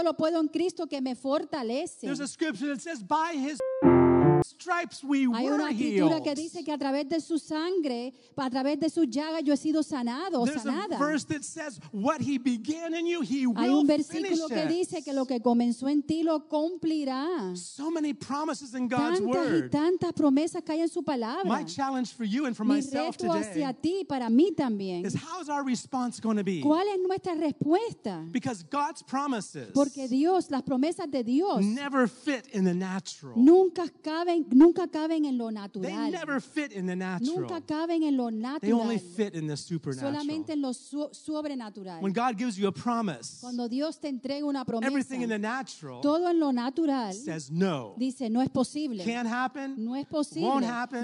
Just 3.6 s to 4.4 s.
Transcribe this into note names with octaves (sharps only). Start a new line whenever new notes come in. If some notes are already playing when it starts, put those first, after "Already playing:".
Already playing: C5
F2 C3 F3
D3 F3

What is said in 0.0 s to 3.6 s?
lo puedo en Cristo que me fortalece. There's a scripture that says, by his